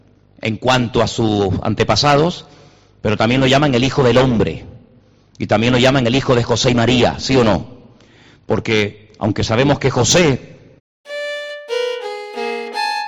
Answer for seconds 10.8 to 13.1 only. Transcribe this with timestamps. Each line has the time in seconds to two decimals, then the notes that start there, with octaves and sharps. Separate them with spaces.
11.06 D5
11.69 A#4 B4
12.02 G#4
12.35 A#3 G#4
12.74 G#5 A5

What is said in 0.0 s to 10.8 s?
en cuanto a sus antepasados, pero también lo llaman el hijo del hombre y también lo llaman el hijo de José y María, sí o no, porque aunque sabemos que José